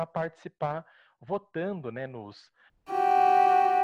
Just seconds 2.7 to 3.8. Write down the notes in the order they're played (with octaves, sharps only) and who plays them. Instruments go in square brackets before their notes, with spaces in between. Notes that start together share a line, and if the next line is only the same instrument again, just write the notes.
[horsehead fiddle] F#4 G4